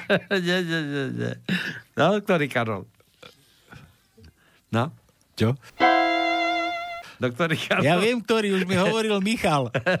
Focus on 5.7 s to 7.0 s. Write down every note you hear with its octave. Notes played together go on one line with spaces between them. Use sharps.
E4 C5 F5 F#5